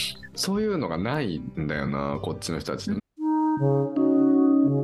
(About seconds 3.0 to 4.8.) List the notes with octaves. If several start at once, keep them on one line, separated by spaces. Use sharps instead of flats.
D#4
C#3
C#4 D#4 F#4
C#3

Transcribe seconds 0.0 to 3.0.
そういうのがないんだよなこっちの人たちって。